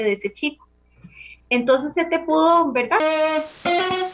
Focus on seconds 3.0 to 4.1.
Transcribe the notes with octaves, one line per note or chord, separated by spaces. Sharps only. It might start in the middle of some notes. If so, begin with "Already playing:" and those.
Already playing: D#4
F4
F#4
F#4